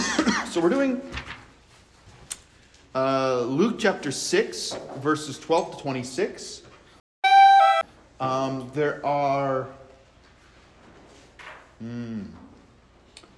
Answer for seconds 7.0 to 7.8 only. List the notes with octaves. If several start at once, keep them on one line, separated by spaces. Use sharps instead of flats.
G5
E5